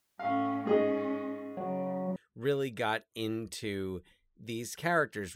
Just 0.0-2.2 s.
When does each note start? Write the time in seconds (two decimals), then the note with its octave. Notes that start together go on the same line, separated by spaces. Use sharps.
0.19 A2 C#4 F5
0.65 G#2 C#4 G#4 D#5
1.57 C#3 F#3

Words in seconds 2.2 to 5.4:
really got into these characters.